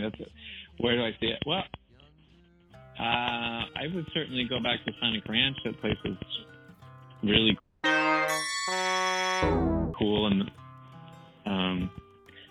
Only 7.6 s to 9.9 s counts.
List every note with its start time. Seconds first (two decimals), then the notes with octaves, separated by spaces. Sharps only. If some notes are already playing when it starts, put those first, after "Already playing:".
7.84 D#3 D#4 C5
8.28 C#6 A6 B6
8.68 F#3
9.42 G#1 E2